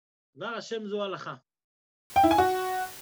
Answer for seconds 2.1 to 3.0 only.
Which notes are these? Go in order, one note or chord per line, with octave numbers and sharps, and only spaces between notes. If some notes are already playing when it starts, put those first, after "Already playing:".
G5
E4
G#5
F#4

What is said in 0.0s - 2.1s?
דבר השם זו הלכה.